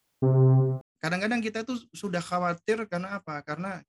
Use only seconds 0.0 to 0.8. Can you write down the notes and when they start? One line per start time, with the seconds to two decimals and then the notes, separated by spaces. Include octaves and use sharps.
0.22 C3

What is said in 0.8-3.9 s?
Kadang-kadang kita itu sudah khawatir karena apa? Karena